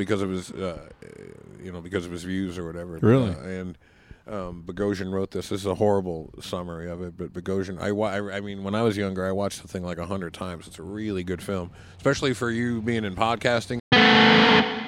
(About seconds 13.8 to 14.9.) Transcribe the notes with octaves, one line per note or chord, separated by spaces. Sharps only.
A3 B3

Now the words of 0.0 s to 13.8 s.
because of his, uh, you know, because of his views or whatever. Really? Uh, and um, Bogosian wrote this. This is a horrible summary of it, but Bogosian, I, wa- I, I mean, when I was younger, I watched the thing like a hundred times. It's a really good film, especially for you being in podcasting